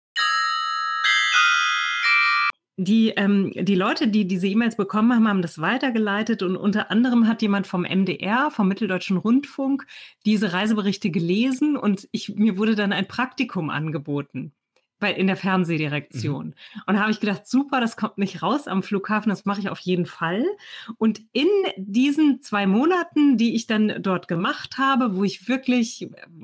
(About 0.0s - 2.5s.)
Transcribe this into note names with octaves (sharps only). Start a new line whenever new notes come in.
D#6 E6 G#6 A#6 F#7
G6 G#6 B6 C7 F#7 G7
D#6 F6 F#6 D#7 E7
D6 A#6 D7